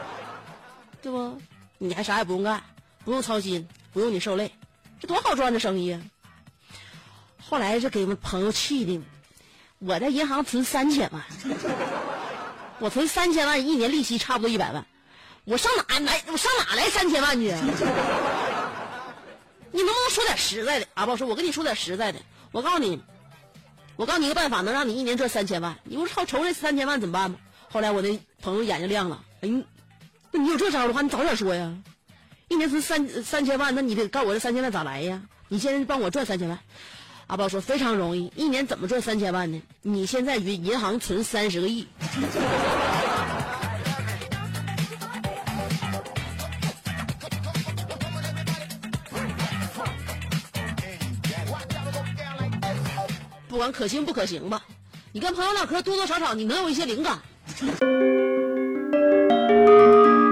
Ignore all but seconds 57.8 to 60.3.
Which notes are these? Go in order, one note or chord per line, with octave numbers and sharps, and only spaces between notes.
C4 C5
G4
G4
C4
G4
D4
D4 D5
G4
A#3 F5
G#4
G#4 D#6
D6
A#3
D#6
D4 D6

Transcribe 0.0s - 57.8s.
对不？你还啥也不用干，不用操心，不用你受累，这多好赚的生意啊！后来就给我朋友气的，我在银行存三千万，我存三千万，一年利息差不多一百万，我上哪来？我上哪来三千万去？你能不能说点实在的？阿宝说：“我跟你说点实在的，我告诉你，我告诉你一个办法，能让你一年赚三千万。你不是好愁这三千万怎么办吗？”后来我那朋友眼睛亮了，哎。那你有这招的话，你早点说呀！一年存三三千万，那你得告诉我这三千万咋来呀？你先帮我赚三千万。阿宝说非常容易，一年怎么赚三千万呢？你现在银银行存三十个亿。不管可行不可行吧，你跟朋友唠嗑，多多少少你能有一些灵感。